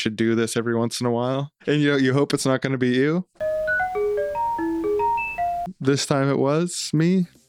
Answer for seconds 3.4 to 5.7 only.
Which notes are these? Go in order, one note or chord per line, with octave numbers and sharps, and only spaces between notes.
D#5
F#6
F#5
G#4
D5
A#5
E4
G#4
A#5
E7
F5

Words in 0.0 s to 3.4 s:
should do this every once in a while. And you know, you hope it's not going to be you.